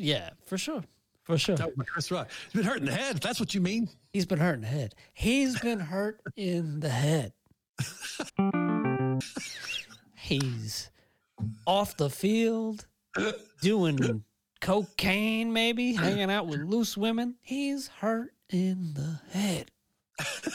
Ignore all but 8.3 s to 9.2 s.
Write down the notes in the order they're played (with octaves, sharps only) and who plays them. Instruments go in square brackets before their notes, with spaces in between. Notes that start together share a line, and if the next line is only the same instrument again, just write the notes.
[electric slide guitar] G3
F3 D4
A3
C3 G4
C3